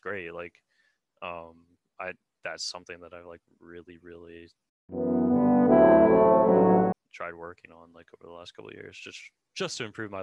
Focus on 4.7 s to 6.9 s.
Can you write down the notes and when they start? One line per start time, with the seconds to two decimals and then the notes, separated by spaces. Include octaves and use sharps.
4.90 F#2 E3 B3
5.28 G2 D3 G3 B3
5.66 D2 C3 F#3 A3 E4
6.04 A1 A2 F#3 A3 C4
6.43 A1 G2 F#3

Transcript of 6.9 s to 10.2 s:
tried working on like over the last couple of years just just to improve my